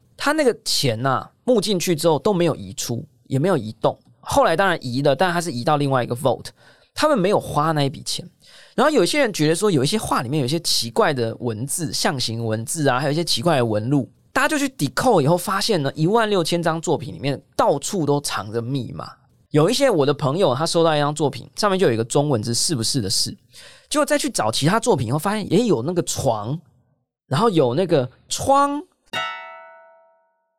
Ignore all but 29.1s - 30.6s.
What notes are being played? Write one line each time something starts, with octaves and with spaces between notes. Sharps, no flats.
E5 F#5 A5 A#5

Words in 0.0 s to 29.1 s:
他那个钱呐、啊，募进去之后都没有移出，也没有移动。后来当然移了，但他是移到另外一个 Vault。他们没有花那一笔钱。然后有些人觉得说，有一些画里面有一些奇怪的文字、象形文字啊，还有一些奇怪的纹路，大家就去 decode 以后发现呢，一万六千张作品里面到处都藏着密码。有一些我的朋友他收到一张作品，上面就有一个中文字“是不是”的“是”，结果再去找其他作品以后，发现也有那个床，然后有那个窗。